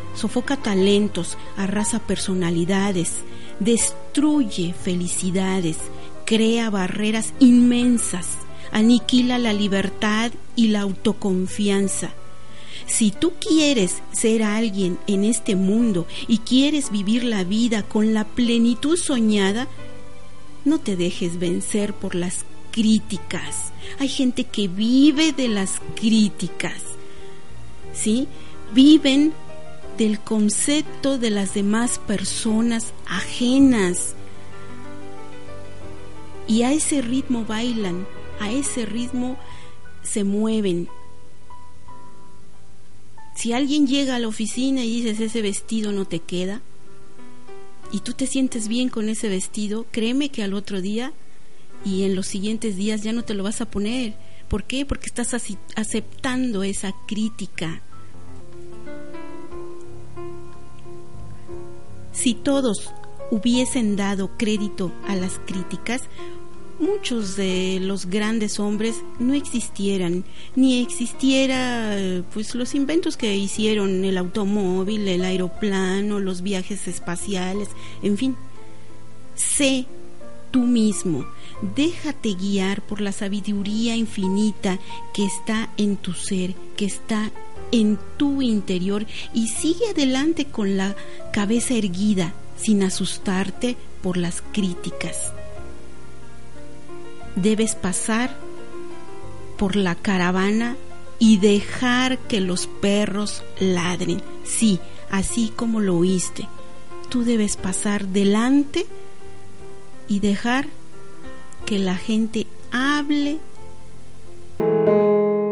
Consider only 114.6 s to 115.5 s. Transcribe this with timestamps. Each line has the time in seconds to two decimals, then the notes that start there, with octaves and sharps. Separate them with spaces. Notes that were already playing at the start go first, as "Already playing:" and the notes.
Already playing: E3 F#3 G#3 A3
114.87 G#3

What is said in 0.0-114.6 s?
sofoca talentos, arrasa personalidades, destruye felicidades, crea barreras inmensas, aniquila la libertad y la autoconfianza. Si tú quieres ser alguien en este mundo y quieres vivir la vida con la plenitud soñada, no te dejes vencer por las críticas. Hay gente que vive de las críticas. ¿Sí? Viven del concepto de las demás personas ajenas. Y a ese ritmo bailan, a ese ritmo se mueven. Si alguien llega a la oficina y dices ese vestido no te queda, y tú te sientes bien con ese vestido, créeme que al otro día y en los siguientes días ya no te lo vas a poner. ¿Por qué? Porque estás aceptando esa crítica. Si todos hubiesen dado crédito a las críticas, muchos de los grandes hombres no existieran, ni existiera pues los inventos que hicieron el automóvil, el aeroplano, los viajes espaciales, en fin. Sé tú mismo, déjate guiar por la sabiduría infinita que está en tu ser, que está en tu interior y sigue adelante con la cabeza erguida sin asustarte por las críticas. Debes pasar por la caravana y dejar que los perros ladren. Sí, así como lo oíste. Tú debes pasar delante y dejar que la gente hable